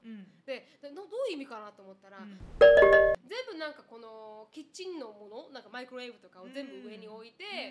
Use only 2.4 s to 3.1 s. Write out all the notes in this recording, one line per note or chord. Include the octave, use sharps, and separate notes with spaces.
A#4 D5
G4 D#5
D#5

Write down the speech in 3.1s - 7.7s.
全部なんかこのキッチンのものなんかマイクロウェーブとかを全部上に置いて、